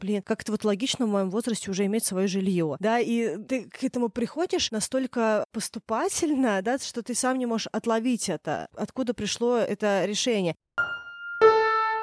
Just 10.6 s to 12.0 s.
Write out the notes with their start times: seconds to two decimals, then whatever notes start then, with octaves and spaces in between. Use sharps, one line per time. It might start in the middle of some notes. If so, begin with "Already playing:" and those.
10.78 F6
11.41 A4